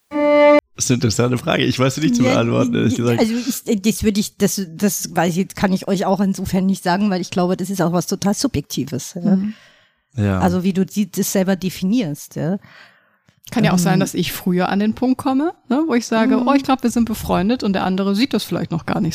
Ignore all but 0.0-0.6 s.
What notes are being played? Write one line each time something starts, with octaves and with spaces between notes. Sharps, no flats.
D4